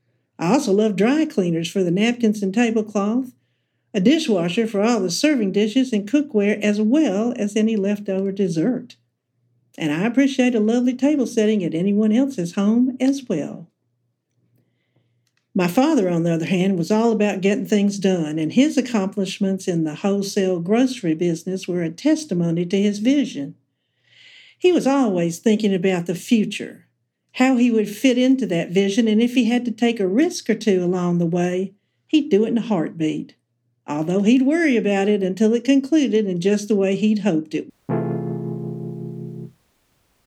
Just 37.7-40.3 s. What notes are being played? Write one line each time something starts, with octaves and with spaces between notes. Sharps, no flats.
C3 E3 A3 F4 G#4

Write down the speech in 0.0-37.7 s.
I also love dry cleaners for the napkins and tablecloth, a dishwasher for all the serving dishes and cookware, as well as any leftover dessert. And I appreciate a lovely table setting at anyone else's home as well. My father, on the other hand, was all about getting things done, and his accomplishments in the wholesale grocery business were a testimony to his vision. He was always thinking about the future, how he would fit into that vision, and if he had to take a risk or two along the way, he'd do it in a heartbeat although he'd worry about it until it concluded in just the way he'd hoped it